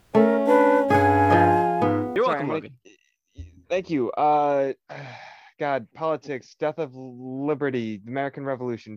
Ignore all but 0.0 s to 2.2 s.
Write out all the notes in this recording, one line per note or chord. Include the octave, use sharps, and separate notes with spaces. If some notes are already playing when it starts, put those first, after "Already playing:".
A3 C#4 A#4
D4 B4
G2 G#4 F#5 G#5
F3 F4 G#4 D#5
G#2 B3